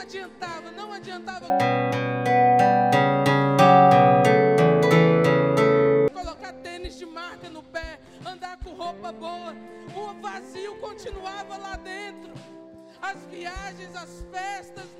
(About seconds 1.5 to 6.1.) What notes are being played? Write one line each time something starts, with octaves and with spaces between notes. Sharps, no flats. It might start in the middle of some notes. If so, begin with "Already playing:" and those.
Already playing: G3 C#4 F#4
B2
B2
B3
G3
C#3
C#3
F#3 G4
B2
A3
E2
B4
E3 A4
C#3
A3 A4